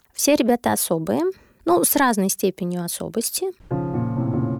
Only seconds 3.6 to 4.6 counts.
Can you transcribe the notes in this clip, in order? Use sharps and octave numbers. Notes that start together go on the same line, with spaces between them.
C#3 F3
A#2
A2 C3
A#2 C#3